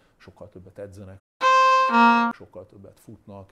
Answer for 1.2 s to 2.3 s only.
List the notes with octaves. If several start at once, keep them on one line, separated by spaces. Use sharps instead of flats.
C5
A#3